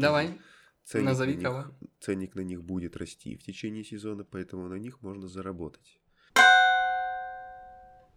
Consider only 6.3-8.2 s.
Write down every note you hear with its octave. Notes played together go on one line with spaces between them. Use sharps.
C5 F#5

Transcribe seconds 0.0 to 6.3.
давай, ценник Назови на кого. них, ценник на них будет расти в течение сезона, поэтому на них можно заработать.